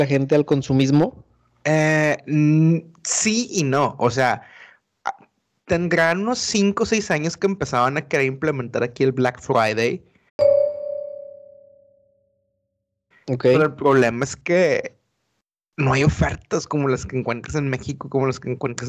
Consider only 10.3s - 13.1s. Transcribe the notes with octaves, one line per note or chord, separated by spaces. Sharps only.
C#5 D5